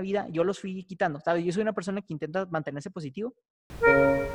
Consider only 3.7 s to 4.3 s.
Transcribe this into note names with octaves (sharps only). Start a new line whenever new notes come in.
C#3 A#4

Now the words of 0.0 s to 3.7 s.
vida, yo los fui quitando, ¿sabes? Yo soy una persona que intenta mantenerse positivo.